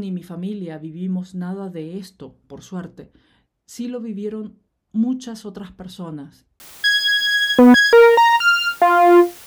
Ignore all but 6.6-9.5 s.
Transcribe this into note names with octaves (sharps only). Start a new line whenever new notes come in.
G#6
B3
G#6
A#4
A#5
F6
F4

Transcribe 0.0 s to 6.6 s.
ni mi familia vivimos nada de esto, por suerte, sí lo vivieron muchas otras personas